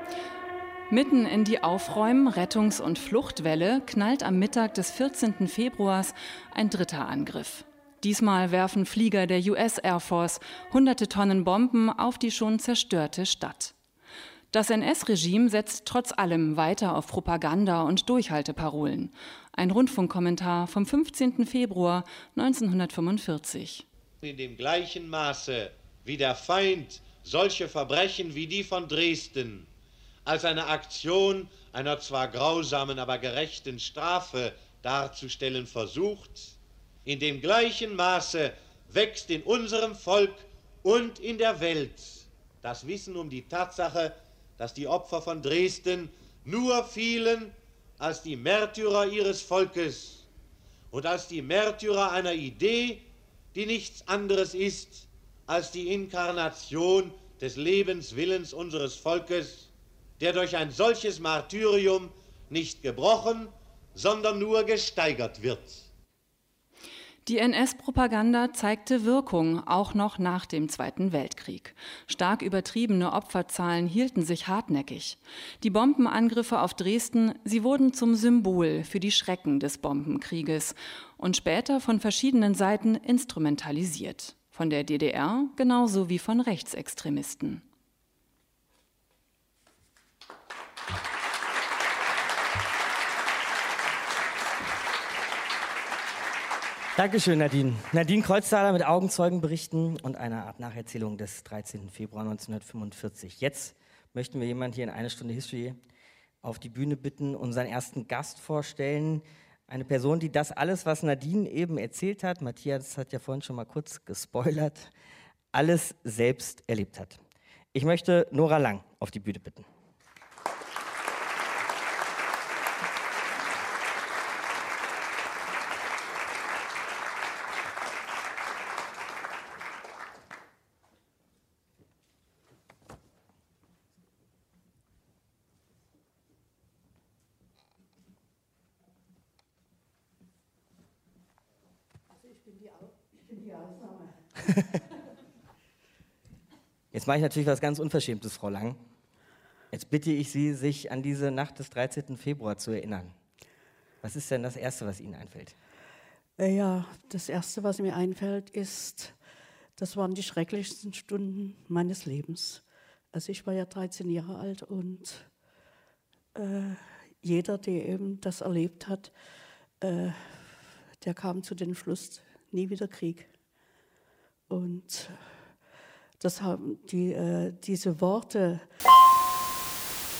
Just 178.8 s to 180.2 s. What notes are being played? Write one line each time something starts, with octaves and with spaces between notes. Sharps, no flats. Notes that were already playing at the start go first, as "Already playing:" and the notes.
F#5 C6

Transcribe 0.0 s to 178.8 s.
Mitten in die Aufräumen-, Rettungs- und Fluchtwelle knallt am Mittag des 14. Februars ein dritter Angriff. Diesmal werfen Flieger der US Air Force hunderte Tonnen Bomben auf die schon zerstörte Stadt. Das NS-Regime setzt trotz allem weiter auf Propaganda und Durchhalteparolen. Ein Rundfunkkommentar vom 15. Februar 1945. In dem gleichen Maße wie der Feind solche Verbrechen wie die von Dresden als eine Aktion einer zwar grausamen, aber gerechten Strafe darzustellen versucht, in dem gleichen Maße wächst in unserem Volk und in der Welt das Wissen um die Tatsache, dass die Opfer von Dresden nur fielen als die Märtyrer ihres Volkes und als die Märtyrer einer Idee, die nichts anderes ist als die Inkarnation des Lebenswillens unseres Volkes, der durch ein solches Martyrium nicht gebrochen, sondern nur gesteigert wird. Die NS-Propaganda zeigte Wirkung, auch noch nach dem Zweiten Weltkrieg. Stark übertriebene Opferzahlen hielten sich hartnäckig. Die Bombenangriffe auf Dresden, sie wurden zum Symbol für die Schrecken des Bombenkrieges und später von verschiedenen Seiten instrumentalisiert. Von der DDR genauso wie von Rechtsextremisten. Dankeschön, Nadine. Nadine Kreuzthaler mit Augenzeugenberichten und einer Art Nacherzählung des 13. Februar 1945. Jetzt möchten wir jemanden hier in eine Stunde History auf die Bühne bitten, unseren ersten Gast vorstellen. Eine Person, die das alles, was Nadine eben erzählt hat, Matthias hat ja vorhin schon mal kurz gespoilert, alles selbst erlebt hat. Ich möchte Nora Lang auf die Bühne bitten. Jetzt mache ich natürlich was ganz Unverschämtes, Frau Lang. Jetzt bitte ich Sie, sich an diese Nacht des 13. Februar zu erinnern. Was ist denn das Erste, was Ihnen einfällt? Äh, ja, das Erste, was mir einfällt, ist, das waren die schrecklichsten Stunden meines Lebens. Also ich war ja 13 Jahre alt und äh, jeder, der eben das erlebt hat, äh, der kam zu dem Schluss, nie wieder Krieg. Und das haben die, äh, diese Worte,